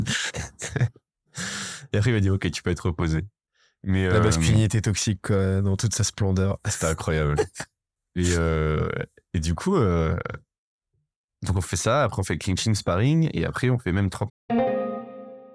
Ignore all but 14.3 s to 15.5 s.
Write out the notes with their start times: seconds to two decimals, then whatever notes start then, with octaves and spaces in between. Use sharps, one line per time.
14.50 A#3
14.58 C4
14.67 G#3